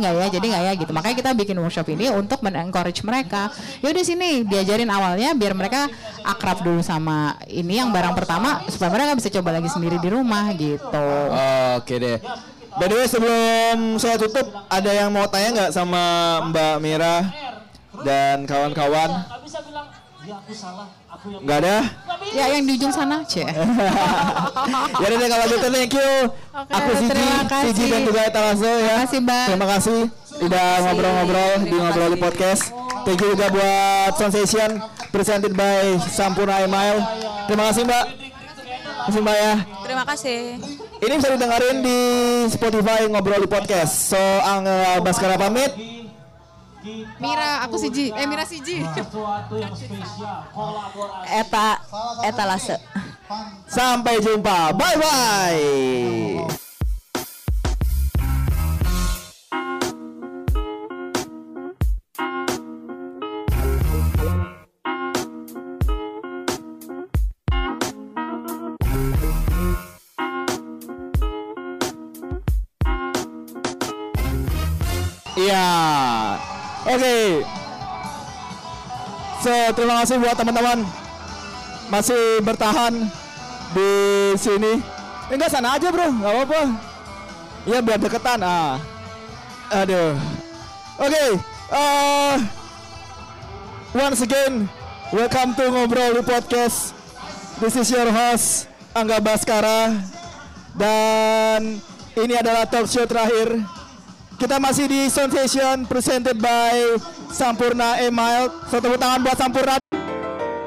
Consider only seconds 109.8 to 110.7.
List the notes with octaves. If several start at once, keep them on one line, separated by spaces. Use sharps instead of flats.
E2 D3 G3 E4 G4
A4 C5
C5 E5
A#4 D5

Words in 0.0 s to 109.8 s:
nggak ya? Jadi nggak ya? Gitu. Makanya kita bikin workshop ini untuk men-encourage mereka. Ya udah sini diajarin awalnya biar mereka akrab dulu sama ini yang barang pertama supaya mereka bisa coba lagi sendiri di rumah gitu. Oke deh. By the sebelum saya tutup ada yang mau tanya nggak sama Mbak Mira dan kawan-kawan? Gak bisa bilang, ya aku salah, aku yang Nggak ada? ya yang di ujung sana cie ya udah deh kalau gitu thank you. Aku Siji, terima kasih. Siji dan juga Etalaso ya. Terima kasih, Mbak. Terima kasih udah ngobrol-ngobrol di ngobrol di podcast. Thank you juga buat Sensation presented by Sampurna Email. Terima kasih Mbak. Terima kasih Mbak ya. Terima kasih. Ini bisa didengarin di Spotify ngobrol di podcast. So Angga Baskara pamit. Mira aku Siji eh Mira Siji sesuatu yang spesial, kolaborasi. Eta etalase. Sampai jumpa. Bye bye. Oke. So, terima kasih buat teman-teman masih bertahan di sini. Eh, Enggak sana aja, Bro. Enggak apa-apa. Iya, biar deketan. Ah. Aduh. Oke. eh, once again, welcome to Ngobrol di Podcast. This is your host Angga Baskara dan ini adalah talk show terakhir kita masih di Sound Session presented by Sampurna Email. So tepuk tangan buat Sampurna